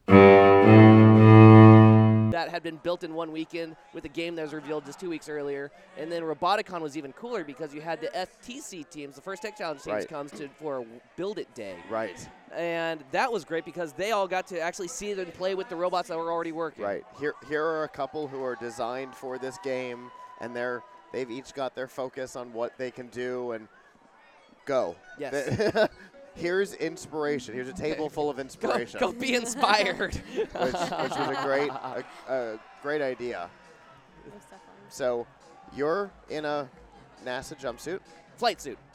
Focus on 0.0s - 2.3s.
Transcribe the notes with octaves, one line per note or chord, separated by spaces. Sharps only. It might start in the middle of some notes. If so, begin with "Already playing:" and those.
G2
A2
A2